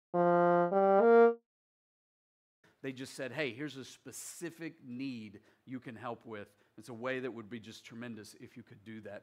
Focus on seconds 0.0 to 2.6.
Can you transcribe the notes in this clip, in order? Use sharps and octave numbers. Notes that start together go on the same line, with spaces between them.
F3
G3
A#3